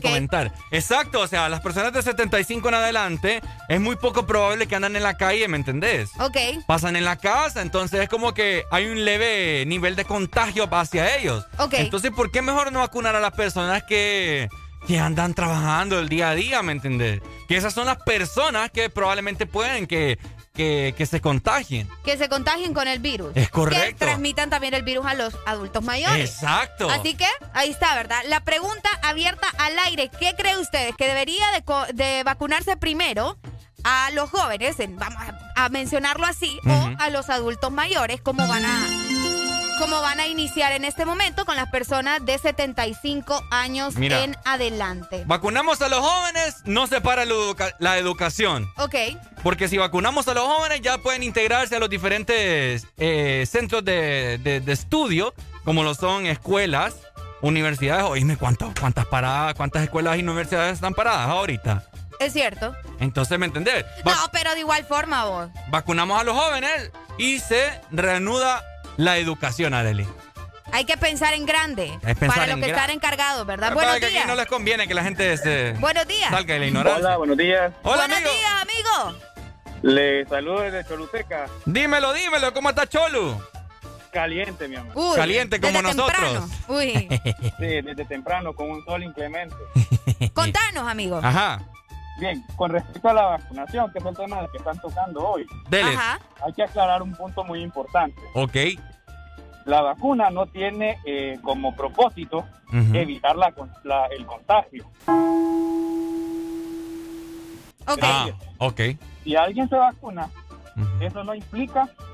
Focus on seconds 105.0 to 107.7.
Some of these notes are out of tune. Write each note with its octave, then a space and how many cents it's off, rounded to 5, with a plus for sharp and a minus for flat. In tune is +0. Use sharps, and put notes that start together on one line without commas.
E4 +0 G#5 +0 C6 +0